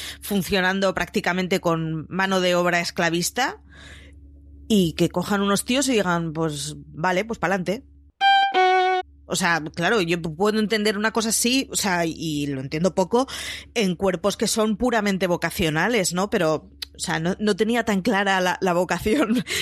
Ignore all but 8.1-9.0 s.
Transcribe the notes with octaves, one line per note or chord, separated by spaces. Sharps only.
G5
F#4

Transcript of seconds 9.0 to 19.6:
O sea, claro, yo puedo entender una cosa así, o sea, y lo entiendo poco, en cuerpos que son puramente vocacionales, ¿no? Pero o sea, no, no tenía tan clara la, vocación